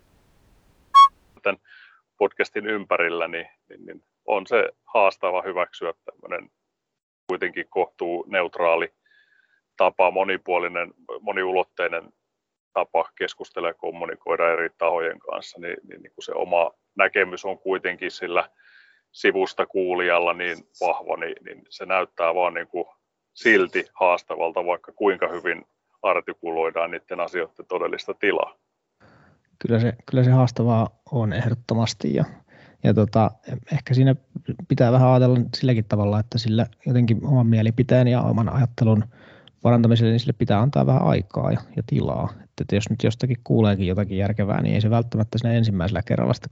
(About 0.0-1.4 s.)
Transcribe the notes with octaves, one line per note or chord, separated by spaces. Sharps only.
C#6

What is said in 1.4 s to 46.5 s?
tämän podcastin ympärillä, niin, niin, niin on se haastava hyväksyä tämmöinen kuitenkin kohtuu neutraali tapa, monipuolinen, moniulotteinen tapa keskustella ja kommunikoida eri tahojen kanssa, niin, niin, niin kuin se oma näkemys on kuitenkin sillä sivusta kuulijalla niin vahva, niin, niin se näyttää vaan niin kuin silti haastavalta, vaikka kuinka hyvin artikuloidaan niiden asioiden todellista tilaa. Kyllä se, kyllä se haastavaa on ehdottomasti ja, ja tota, ehkä siinä pitää vähän ajatella silläkin tavalla, että sillä jotenkin oman mielipiteen ja oman ajattelun parantamiselle, niin sille pitää antaa vähän aikaa ja, ja tilaa. Että, jos nyt jostakin kuuleekin jotakin järkevää, niin ei se välttämättä siinä ensimmäisellä kerralla sitten